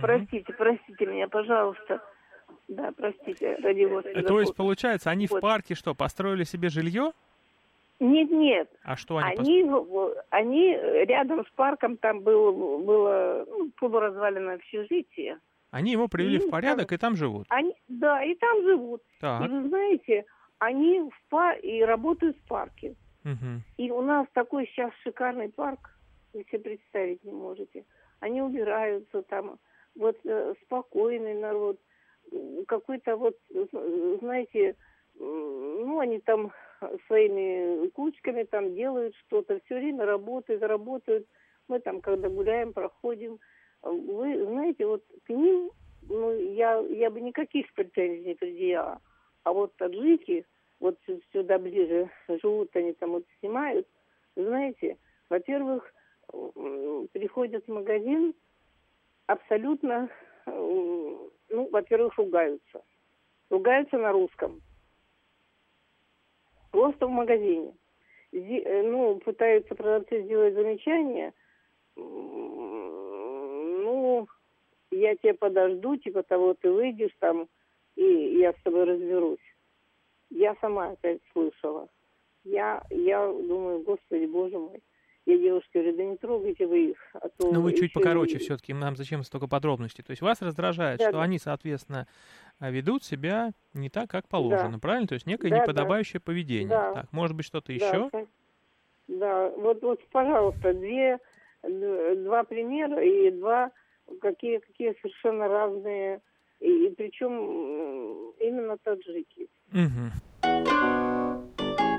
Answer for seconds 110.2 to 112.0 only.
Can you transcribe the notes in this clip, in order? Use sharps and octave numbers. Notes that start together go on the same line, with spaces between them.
E2 F#4
D4 C5 C#5
B2
G1 D5
A1 G#4 C#5